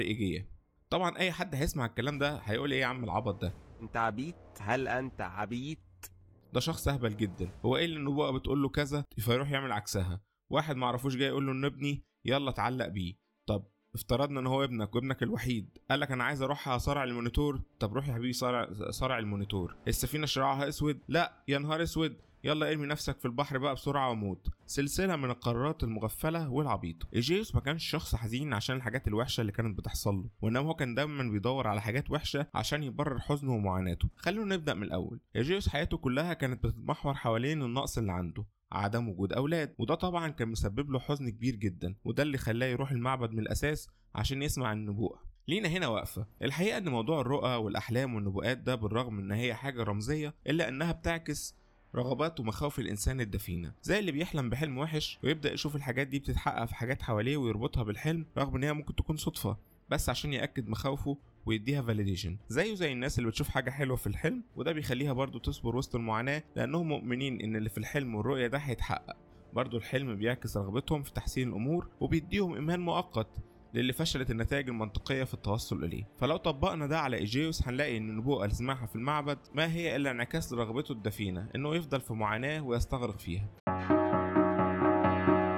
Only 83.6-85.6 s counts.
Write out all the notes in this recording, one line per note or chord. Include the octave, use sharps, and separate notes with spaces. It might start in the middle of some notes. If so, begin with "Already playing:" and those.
F#2
F#3 D#4
F#2
F#3 D#4
F#2
F#3 D#4
F#2
F#3 D#4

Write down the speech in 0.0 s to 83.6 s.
إيجيا. طبعا أي حد هيسمع الكلام ده هيقول إيه يا عم العبط ده؟ أنت عبيط؟ هل أنت عبيط؟ ده شخص أهبل جدا. هو إيه اللي النبوءه بتقول له كذا فيروح يعمل عكسها. واحد معرفوش جاي يقول له أنا ابنك يلا اتعلق بيه. طب افترضنا إن هو ابنك وابنك الوحيد. قال لك أنا عايز أروح أصارع المينوتور. طب روح يا حبيبي صارع صارع المينوتور. السفينة شراعها أسود. لا يا نهار أسود. يلا ارمي نفسك في البحر بقى بسرعة وموت. سلسلة من القرارات المغفلة والعبيطة. إيجيوس ما كانش شخص حزين عشان الحاجات الوحشة اللي كانت بتحصل له. وإنما هو كان دايما بيدور على حاجات وحشة عشان يبرر حزنه ومعاناته. خلونا نبدأ من الأول. إيجيوس حياته كلها كانت بتتمحور حوالين النقص اللي عنده. عدم وجود أولاد. وده طبعا كان مسبب له حزن كبير جدا. وده اللي خلاه يروح المعبد من الأساس عشان يسمع النبوءة. لينا هنا واقفة الحقيقة إن موضوع الرؤى والأحلام والنبوءات ده بالرغم إن هي حاجة رمزية إلا إنها بتعكس رغبات ومخاوف الإنسان الدفينة. زي اللي بيحلم بحلم وحش ويبدأ يشوف الحاجات دي بتتحقق في حاجات حواليه ويربطها بالحلم رغم إن هي ممكن تكون صدفة بس عشان يأكد مخاوفه ويديها فاليديشن زيه زي الناس اللي بتشوف حاجة حلوة في الحلم وده بيخليها برضو تصبر وسط المعاناة لأنهم مؤمنين إن اللي في الحلم والرؤية ده هيتحقق. برضو الحلم بيعكس رغبتهم في تحسين الأمور وبيديهم إيمان مؤقت. للي فشلت النتائج المنطقية في التوصل إليه. فلو طبقنا ده على إيجيوس هنلاقي إن النبوءه اللي سمعها في المعبد ما هي إلا انعكاس لرغبته الدفينة إنه يفضل في معاناة ويستغرق فيها.